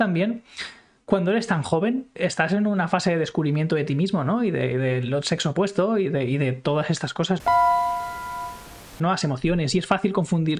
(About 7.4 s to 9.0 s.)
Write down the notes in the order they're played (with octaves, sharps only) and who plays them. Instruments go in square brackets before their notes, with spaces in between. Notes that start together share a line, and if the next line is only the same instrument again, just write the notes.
[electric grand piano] F5 B5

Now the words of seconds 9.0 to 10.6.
¿no? Las emociones. Y es fácil confundir